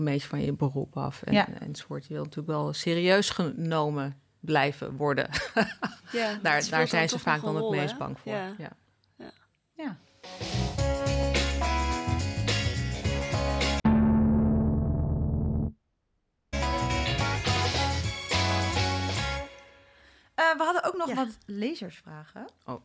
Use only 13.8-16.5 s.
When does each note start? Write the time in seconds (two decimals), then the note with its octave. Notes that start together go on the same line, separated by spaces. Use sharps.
13.85 E1 D2 A3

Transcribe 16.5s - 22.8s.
Eh, we hadden ook nog Ja. wat lezersvragen. Oh,